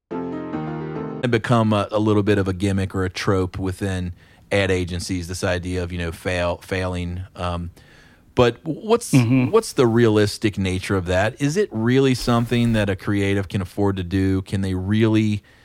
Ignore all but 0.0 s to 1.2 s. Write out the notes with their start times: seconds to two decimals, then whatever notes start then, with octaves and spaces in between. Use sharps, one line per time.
0.11 F2 C3 F3 A4
0.32 D#4
0.53 D#2 D#3
0.67 F4
0.81 G4
0.95 D2 C3 D#3 A4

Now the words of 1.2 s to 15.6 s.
of become a, a little bit of a gimmick or a trope within ad agencies. This idea of you know fail failing. Um, but what's what's the realistic nature of that? Is it really something that a creative can afford to do? Can they really?